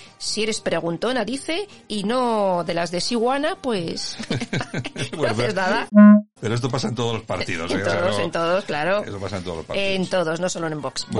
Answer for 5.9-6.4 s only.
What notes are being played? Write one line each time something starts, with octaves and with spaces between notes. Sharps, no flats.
G#3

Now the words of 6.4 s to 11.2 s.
pero esto pasa en todos los partidos. En ¿eh? O sea, todos, no- en todos, claro. Eso pasa en todos los partidos. En todos, no solo en Vox. Bueno.